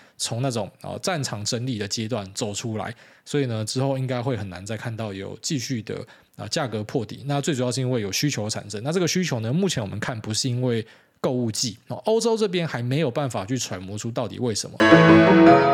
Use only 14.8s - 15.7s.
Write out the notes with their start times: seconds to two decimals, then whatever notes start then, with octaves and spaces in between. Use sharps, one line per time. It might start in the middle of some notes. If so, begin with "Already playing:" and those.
Already playing: A2 C#5
14.91 E3
15.08 A2
15.27 F#3
15.46 C#3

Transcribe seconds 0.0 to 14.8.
从那种啊战场整理的阶段走出来，所以呢，之后应该会很难再看到有继续的啊价格破底。那最主要是因为有需求产生，那这个需求呢，目前我们看不是因为购物季，欧洲这边还没有办法去揣摩出到底为什么。